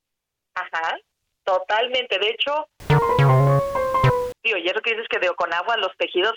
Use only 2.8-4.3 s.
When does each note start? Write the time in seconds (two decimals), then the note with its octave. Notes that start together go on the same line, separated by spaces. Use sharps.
2.90 D3 A#4 A#5
3.02 C6
3.09 B4 B5
3.19 C#3
3.28 C3 C5 C6
3.40 C#3
3.47 C#5 C#6
3.75 C5 C6
3.94 C6
4.03 C3 B4 B5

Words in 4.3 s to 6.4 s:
y eso que dices que de Oconagua, los tejidos